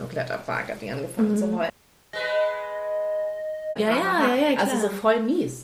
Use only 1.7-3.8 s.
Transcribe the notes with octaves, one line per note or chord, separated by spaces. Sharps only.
G#3 B4 D#5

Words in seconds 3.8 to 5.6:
Mhm. Ja, ja, ja, ja, Also so voll mies.